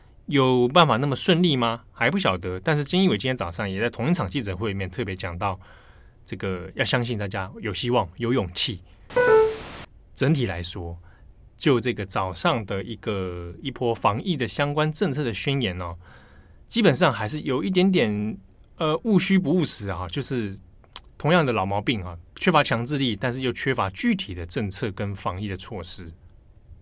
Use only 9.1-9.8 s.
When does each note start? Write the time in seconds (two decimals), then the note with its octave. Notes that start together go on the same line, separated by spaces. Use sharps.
9.16 B4
9.27 A4